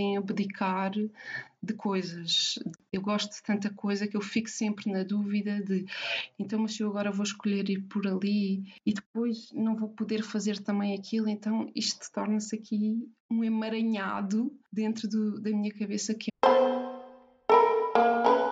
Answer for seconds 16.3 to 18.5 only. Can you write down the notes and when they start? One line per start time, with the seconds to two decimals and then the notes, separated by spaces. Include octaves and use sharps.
16.43 B3 C5
17.49 A4 A#4 B5
17.95 A#3
18.24 C#4 A#4 B4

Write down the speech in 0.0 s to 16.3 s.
em abdicar de coisas. Eu gosto de tanta coisa que eu fico sempre na dúvida de então, mas se eu agora vou escolher ir por ali e depois não vou poder fazer também aquilo, então isto torna-se aqui um emaranhado dentro do, da minha cabeça que